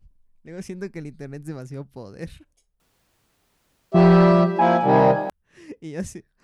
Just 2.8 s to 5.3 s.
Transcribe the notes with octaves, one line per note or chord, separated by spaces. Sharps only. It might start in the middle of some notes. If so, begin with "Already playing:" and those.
F3 G3 G4 E5
F3 A#3 E4 G#5
C3 D#3 G3